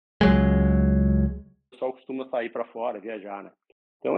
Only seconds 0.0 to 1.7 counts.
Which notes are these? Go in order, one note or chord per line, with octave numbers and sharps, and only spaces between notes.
C#2 F#3 G#3